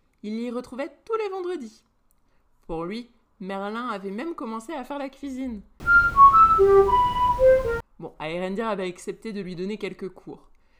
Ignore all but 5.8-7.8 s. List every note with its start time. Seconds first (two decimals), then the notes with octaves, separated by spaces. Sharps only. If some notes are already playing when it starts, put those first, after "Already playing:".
5.86 F6
6.15 C#6
6.32 E6
6.59 G4
6.87 B5
7.38 C5
7.64 A#4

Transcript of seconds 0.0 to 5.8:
Il y retrouvait tous les vendredis. Pour lui, Merlin avait même commencé à faire la cuisine.